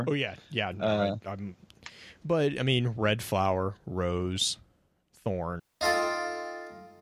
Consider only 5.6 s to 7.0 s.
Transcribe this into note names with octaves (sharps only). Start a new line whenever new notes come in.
D#4 F4 A4 G5